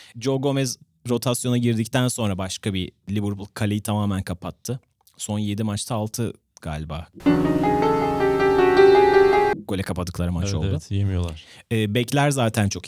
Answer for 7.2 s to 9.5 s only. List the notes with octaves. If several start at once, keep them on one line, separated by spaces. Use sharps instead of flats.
E2 C#3 F#3 D4
D#4
G#4
A4
G#4
G4
G4
F#4
G4
G#4
G4
G#4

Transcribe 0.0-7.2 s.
Joe Gomez rotasyona girdikten sonra başka bir Liverpool kaleyi tamamen kapattı. Son 7 maçta 6 galiba.